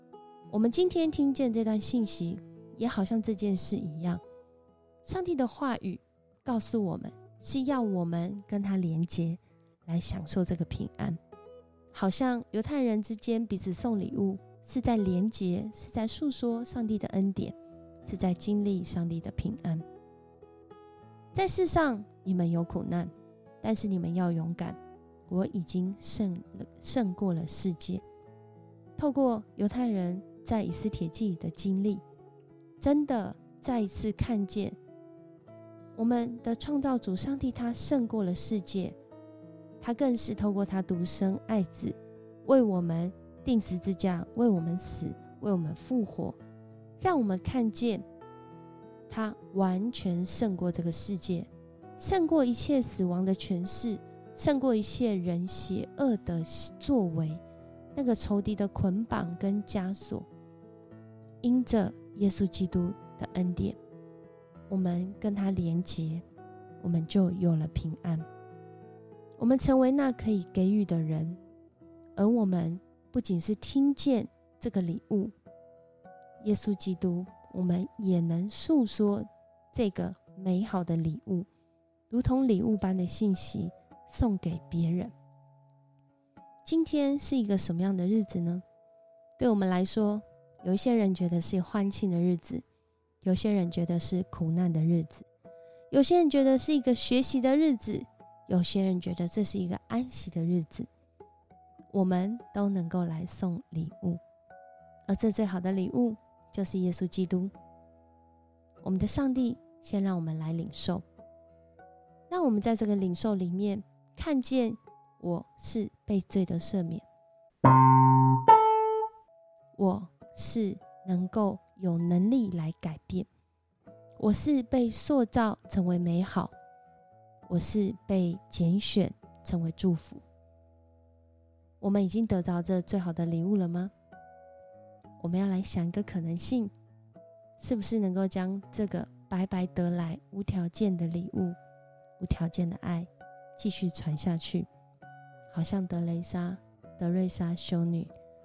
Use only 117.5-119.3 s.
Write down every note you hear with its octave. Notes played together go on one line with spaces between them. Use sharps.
C3
A4